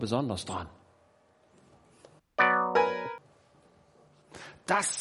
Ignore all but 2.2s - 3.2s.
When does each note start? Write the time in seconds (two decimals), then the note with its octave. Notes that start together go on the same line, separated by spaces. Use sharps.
2.38 F#3 B3 D5
2.75 A#4 B4 G#5